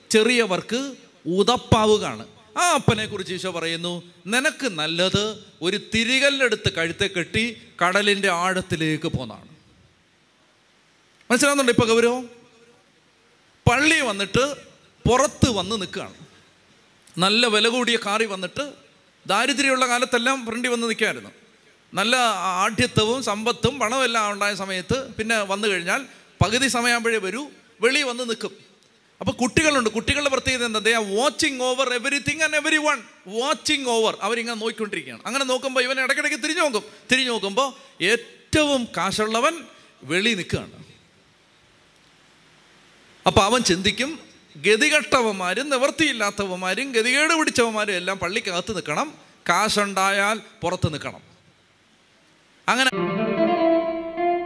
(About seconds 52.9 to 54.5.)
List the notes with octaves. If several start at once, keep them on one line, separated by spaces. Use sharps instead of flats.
G3
F3
G3
A3
G3
E4
F4
E4
F4